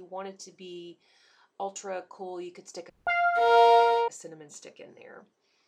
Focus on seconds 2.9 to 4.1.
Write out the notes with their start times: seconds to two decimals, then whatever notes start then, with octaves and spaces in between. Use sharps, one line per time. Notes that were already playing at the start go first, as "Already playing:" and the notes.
3.07 F5
3.39 A#4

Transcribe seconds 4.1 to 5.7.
a cinnamon stick in there.